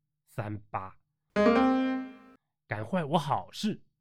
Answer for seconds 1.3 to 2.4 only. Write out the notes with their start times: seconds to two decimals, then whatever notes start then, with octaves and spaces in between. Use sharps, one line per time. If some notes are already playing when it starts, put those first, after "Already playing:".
1.36 G#3
1.46 A#3
1.55 C4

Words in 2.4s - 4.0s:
敢坏我好事！”